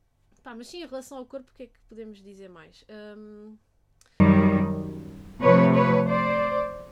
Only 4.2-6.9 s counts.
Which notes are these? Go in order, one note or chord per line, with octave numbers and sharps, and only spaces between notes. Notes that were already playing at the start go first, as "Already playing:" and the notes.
Already playing: F#2 D#3 G3
C3 F3 A3 B4 C#5
B4 C#5
C5 D5